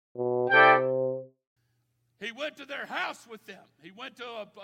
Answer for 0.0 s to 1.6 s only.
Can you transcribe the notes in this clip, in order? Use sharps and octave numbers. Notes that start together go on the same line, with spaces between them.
B2
C3 E4 A4 D5 G5